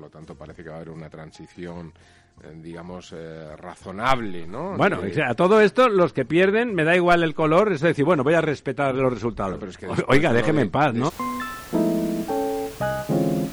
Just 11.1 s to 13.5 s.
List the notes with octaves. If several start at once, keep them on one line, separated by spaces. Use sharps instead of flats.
B3 C6
E6 A6
F3 G#3 A3 B3 D#4 E4
C#4 A4 G5
C2 D#5 G#5 F#6
D3 E3 G#3 C4 C#4 F4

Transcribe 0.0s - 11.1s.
lo tanto parece que va a haber una transición, eh, digamos, eh, razonable, ¿no? Bueno, a todo esto, los que pierden, me da igual el color, es decir, bueno, voy a respetar los resultados. Oiga, déjeme en paz, ¿no?